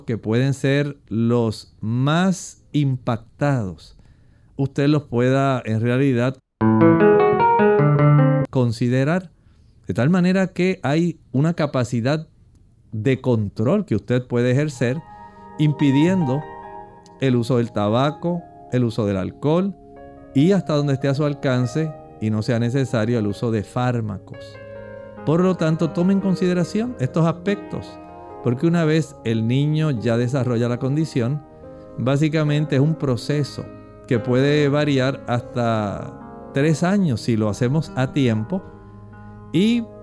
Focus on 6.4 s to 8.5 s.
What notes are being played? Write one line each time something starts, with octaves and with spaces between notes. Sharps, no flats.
A2
E3
G#3
F#4
A#4
G#3
D3
D3
C4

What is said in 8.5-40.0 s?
considerar. De tal manera que hay una capacidad de control que usted puede ejercer impidiendo el uso del tabaco, el uso del alcohol y hasta donde esté a su alcance y no sea necesario el uso de fármacos. Por lo tanto, tome en consideración estos aspectos, porque una vez el niño ya desarrolla la condición, básicamente es un proceso que puede variar hasta tres años si lo hacemos a tiempo y